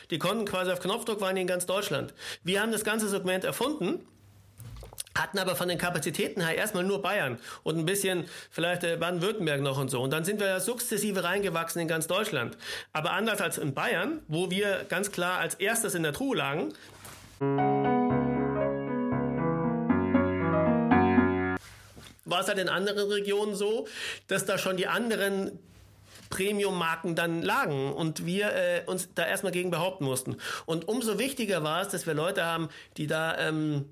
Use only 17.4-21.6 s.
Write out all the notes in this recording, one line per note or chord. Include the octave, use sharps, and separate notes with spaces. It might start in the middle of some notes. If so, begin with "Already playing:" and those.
Already playing: C#3
G#3 F#5
B3 F#5
C#2
C#3
D#5
G#3 C#5
B3
C#2
E3 B4
A#3
F#2
F#2 C#5
E3
D#5
A#3
F#2 F#5
F#2